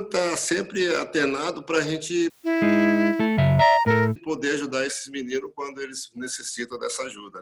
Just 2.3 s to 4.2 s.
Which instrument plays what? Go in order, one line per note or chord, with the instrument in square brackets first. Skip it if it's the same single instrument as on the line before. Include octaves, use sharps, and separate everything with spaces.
[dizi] E4
[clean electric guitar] G#3 D#4
A3 A4
F#2 C#3 E5
[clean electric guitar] D5 E5 [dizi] A#5
[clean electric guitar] A2 A4 [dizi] A#4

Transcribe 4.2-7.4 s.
poder ajudar esses meninos quando eles necessitam dessa ajuda.